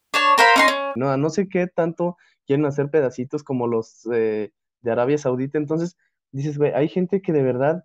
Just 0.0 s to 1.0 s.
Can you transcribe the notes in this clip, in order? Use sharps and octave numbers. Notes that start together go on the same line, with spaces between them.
D4 C#5 A5
A#4 C5 F5 B5
C#4 D#4 C6
C#4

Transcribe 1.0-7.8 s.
no, no sé qué tanto quieren hacer pedacitos como los eh, de Arabia Saudita. Entonces, dices, güey, hay gente que de verdad